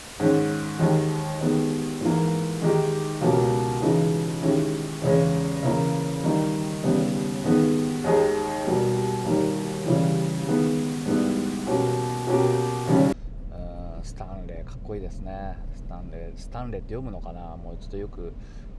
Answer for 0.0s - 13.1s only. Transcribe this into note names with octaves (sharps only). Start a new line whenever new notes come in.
G#2 D#3 G#3 C#4
D#2 D#3 G#3 D#4
D#3 G#3 B3
G#2 E3 A#3
D#3 G#3 D#4 G4
C#2 B2 A#3 C#4 G4
C#3 E3 G#3 D#4
D#3 G#3 C#4 E4 G4
E2 C#3 G#3 C#4
C#3 E3 A#3
D#3 G3 A#3 D#4
D#2 C#3 G3 B3
G#2 D#3 G#3 B3
D#2 D#3 G#3 D#4 G#4
B2 G3 A#3
D#2 D#3 G3 A#3
C#3 E3 G3
D#3 G#3 B3
G#2 G3 B3 E4
B2 A#3 C#4 G4
B2 A#3 C#4 G4
D#2 C#3 G3 C#4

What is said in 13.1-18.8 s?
うんスタンレーかっこいいですね。スタンレースタンレーって読むのかな？もうちょっとよく